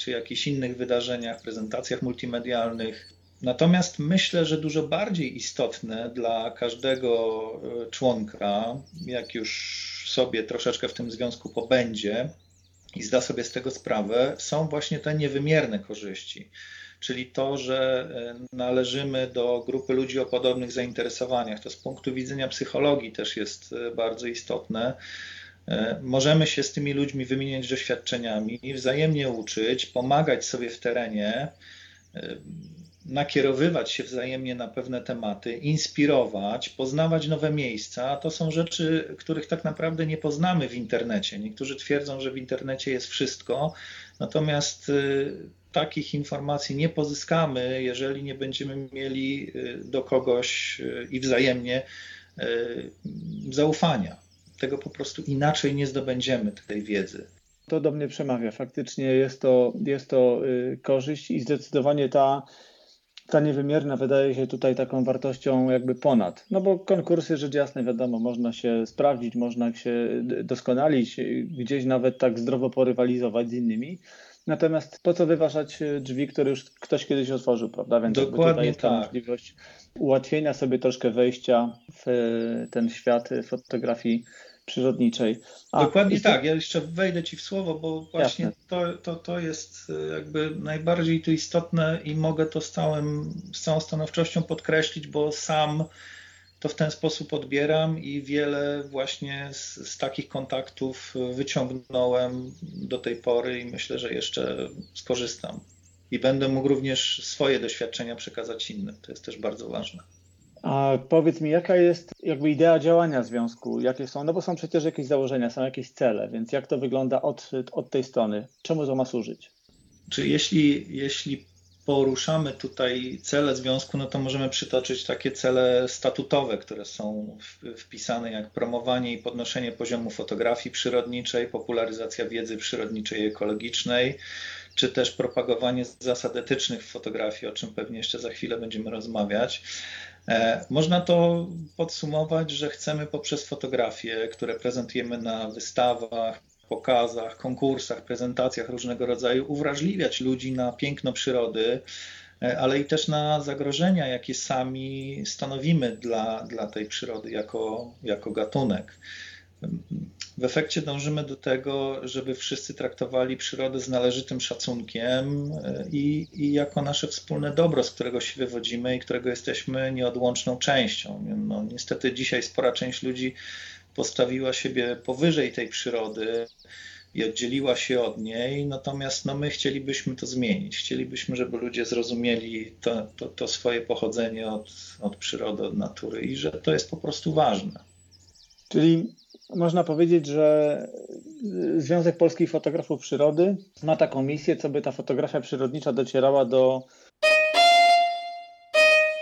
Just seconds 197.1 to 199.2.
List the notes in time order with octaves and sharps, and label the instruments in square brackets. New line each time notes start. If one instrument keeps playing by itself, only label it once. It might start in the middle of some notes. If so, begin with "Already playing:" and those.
[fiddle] D#5
F5
D#5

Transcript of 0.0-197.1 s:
czy jakichś innych wydarzeniach, prezentacjach multimedialnych. Natomiast myślę, że dużo bardziej istotne dla każdego e, członka, jak już sobie troszeczkę w tym związku pobędzie i zda sobie z tego sprawę, są właśnie te niewymierne korzyści. Czyli to, że e, należymy do grupy ludzi o podobnych zainteresowaniach. To z punktu widzenia psychologii też jest e, bardzo istotne. Możemy się z tymi ludźmi wymieniać doświadczeniami, wzajemnie uczyć, pomagać sobie w terenie nakierowywać się wzajemnie na pewne tematy, inspirować, poznawać nowe miejsca, to są rzeczy, których tak naprawdę nie poznamy w internecie. Niektórzy twierdzą, że w internecie jest wszystko, natomiast y, takich informacji nie pozyskamy, jeżeli nie będziemy mieli y, do kogoś y, i wzajemnie zaufania. Tego po prostu inaczej nie zdobędziemy tej wiedzy. To do mnie przemawia. Faktycznie jest to, jest to korzyść i zdecydowanie ta ta niewymierna wydaje się tutaj taką wartością jakby ponad. No bo konkursy, rzecz jasna, wiadomo, można się sprawdzić, można się doskonalić, gdzieś nawet tak zdrowo porywalizować z innymi. Natomiast po co wyważać drzwi, które już ktoś kiedyś otworzył, prawda? Więc Dokładnie tutaj jest ta możliwość ułatwienia sobie troszkę wejścia w ten świat fotografii przyrodniczej. A, Dokładnie tak, ja jeszcze wejdę Ci w słowo, bo właśnie to, to, to jest e, jakby najbardziej tu istotne i mogę to z, całym, z całą stanowczością podkreślić, bo sam to w ten sposób odbieram i wiele właśnie z, z, takich kontaktów wyciągnąłem do tej pory i myślę, że jeszcze skorzystam. I będę mógł również swoje doświadczenia przekazać innym. To jest też bardzo ważne. A powiedz mi, jaka jest jakby idea działania związku? Jakie są? No bo są przecież jakieś założenia, są jakieś cele, więc jak to wygląda od, od tej strony? Czemu to ma służyć? Czy jeśli, jeśli poruszamy tutaj cele związku, no to możemy przytoczyć takie cele statutowe, które są wpisane jak promowanie i podnoszenie poziomu fotografii przyrodniczej, popularyzacja wiedzy przyrodniczej i ekologicznej, czy też propagowanie zasad etycznych w fotografii, o czym pewnie jeszcze za chwilę będziemy rozmawiać. E, można to podsumować, że chcemy poprzez fotografie, które prezentujemy na wystawach, pokazach, konkursach, prezentacjach różnego rodzaju uwrażliwiać ludzi na piękno przyrody, e, ale i też na zagrożenia, jakie sami stanowimy dla, dla tej przyrody jako, jako gatunek. W efekcie dążymy do tego, żeby wszyscy traktowali przyrodę z należytym szacunkiem e, i, i, jako nasze wspólne dobro, z którego się wywodzimy i którego jesteśmy nieodłączną częścią. No, niestety dzisiaj spora część ludzi postawiła siebie powyżej tej przyrody i oddzieliła się od niej, natomiast no, my chcielibyśmy to zmienić. Chcielibyśmy, żeby ludzie zrozumieli to, to, to swoje pochodzenie od, od przyrody, od natury i że to jest po prostu ważne. Czyli można powiedzieć, że Związek Polskich Fotografów Przyrody ma taką misję, co by ta fotografia przyrodnicza docierała do